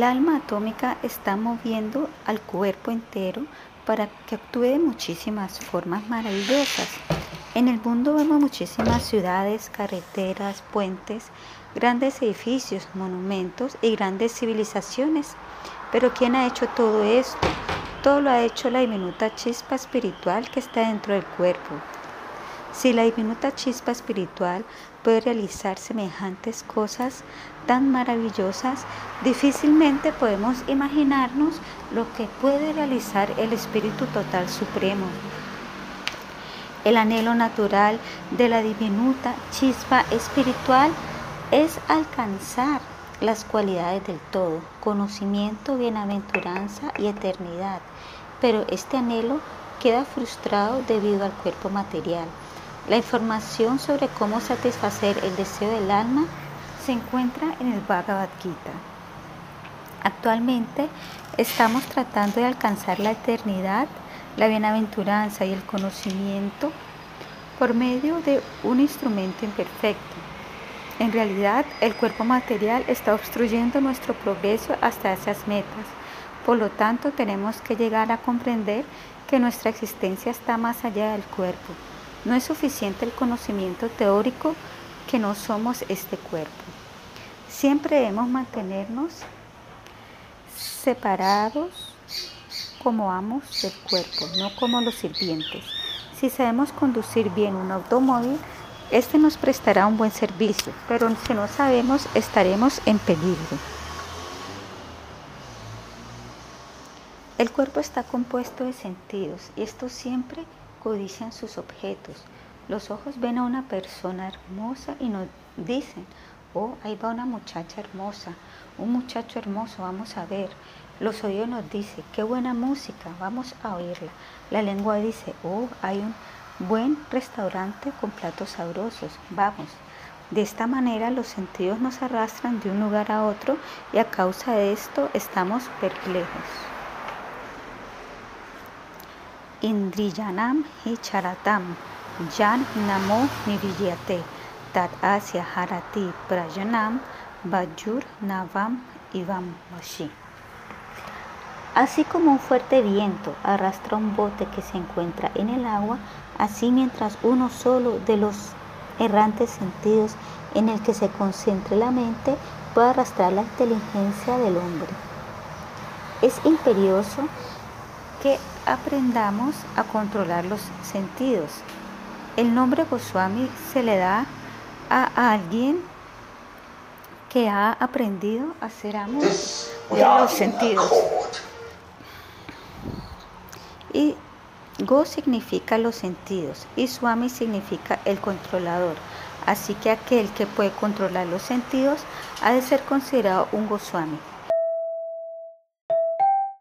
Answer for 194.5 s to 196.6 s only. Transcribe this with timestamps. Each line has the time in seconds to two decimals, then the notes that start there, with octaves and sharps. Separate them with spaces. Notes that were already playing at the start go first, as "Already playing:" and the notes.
Already playing: E5
195.90 E5
196.20 G5